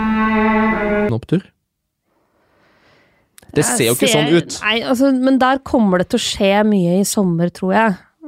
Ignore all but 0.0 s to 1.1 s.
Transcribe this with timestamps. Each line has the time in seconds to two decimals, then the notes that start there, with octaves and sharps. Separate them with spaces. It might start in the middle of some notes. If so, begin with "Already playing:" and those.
Already playing: A3
0.74 G#3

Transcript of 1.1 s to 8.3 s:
en opptur? Det ser jo ikke ser- sånn ut. Nei, altså, men der kommer det til å skje mye i sommer, tror jeg.